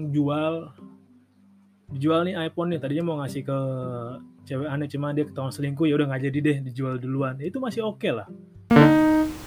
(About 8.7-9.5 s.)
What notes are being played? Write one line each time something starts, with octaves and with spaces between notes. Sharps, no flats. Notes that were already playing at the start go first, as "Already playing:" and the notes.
A#3
D3
D#4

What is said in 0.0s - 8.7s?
jual dijual nih iPhone nih tadinya mau ngasih ke cewek aneh cuma dia ketahuan selingkuh ya udah nggak jadi deh dijual duluan. Itu masih oke okay lah.